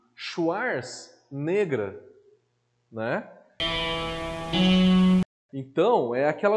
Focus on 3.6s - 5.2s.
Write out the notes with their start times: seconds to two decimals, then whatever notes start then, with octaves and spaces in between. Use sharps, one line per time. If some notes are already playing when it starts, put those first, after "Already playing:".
Already playing: E3
4.54 F#3